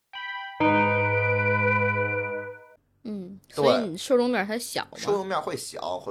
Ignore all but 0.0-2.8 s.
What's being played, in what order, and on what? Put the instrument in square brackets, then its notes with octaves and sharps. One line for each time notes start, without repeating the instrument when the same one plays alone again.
[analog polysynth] G5 B5
[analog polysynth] G#2 [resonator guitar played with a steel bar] D#4 [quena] B4 [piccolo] D7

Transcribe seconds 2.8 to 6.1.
嗯，所以你受众面还小，受众面会小。